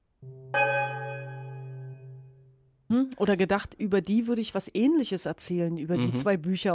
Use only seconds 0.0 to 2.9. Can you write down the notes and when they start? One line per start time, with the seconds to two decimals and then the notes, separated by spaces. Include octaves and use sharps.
0.22 C3
0.54 D#4 A4 C#5 G#5